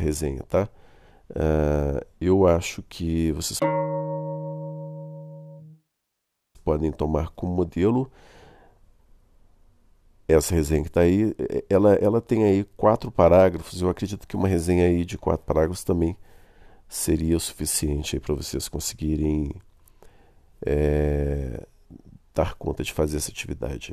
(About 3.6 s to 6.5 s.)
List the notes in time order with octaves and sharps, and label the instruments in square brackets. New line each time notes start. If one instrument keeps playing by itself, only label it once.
[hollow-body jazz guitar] D#3 [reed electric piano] C#5 A#5